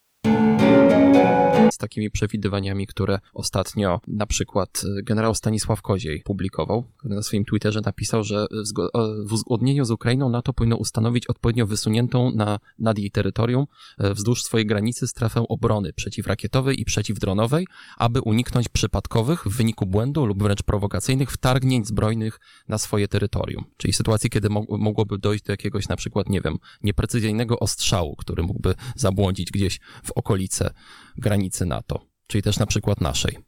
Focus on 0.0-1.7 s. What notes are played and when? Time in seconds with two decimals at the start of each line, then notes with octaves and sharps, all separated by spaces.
0.24 E2 D3 A3
0.59 F3 F#3 A#3 C#4 D4 G4
0.89 G2 C#4 C#5 D#5
1.13 E2 F#3 A3 B4 F#5 G#5
1.53 C#3 E3 F3 G#3 A3 B3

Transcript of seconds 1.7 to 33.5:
z takimi przewidywaniami, które ostatnio na przykład y, generał Stanisław Koziej publikował, który na swoim Twitterze napisał, że w uzgodnieniu z Ukrainą NATO powinno ustanowić odpowiednio wysuniętą na, nad jej terytorium y, wzdłuż swojej granicy strefę obrony przeciwrakietowej i przeciwdronowej, aby uniknąć przypadkowych w wyniku błędu lub wręcz prowokacyjnych wtargnięć zbrojnych na swoje terytorium. Czyli sytuacji, kiedy mogłoby dojść do jakiegoś na przykład, nie wiem, nieprecyzyjnego ostrzału, który mógłby zabłądzić gdzieś w okolice granicy NATO, czyli też na przykład naszej.